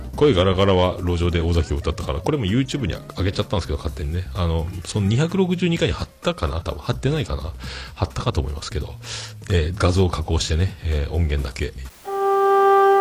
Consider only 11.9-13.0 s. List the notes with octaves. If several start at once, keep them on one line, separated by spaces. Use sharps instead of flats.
G4